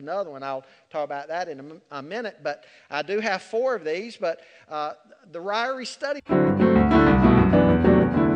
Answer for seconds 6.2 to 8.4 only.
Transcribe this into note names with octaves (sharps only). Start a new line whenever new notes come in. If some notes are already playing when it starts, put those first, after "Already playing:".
D3 F#3 C4 E4
G2
F#3 A3 C4
D2
D3 A3 E4
C2
B2 A3 E4
F#2
E3 B3 D4
E2
C3 F#3 A3 D4
E2
D3 A3 E4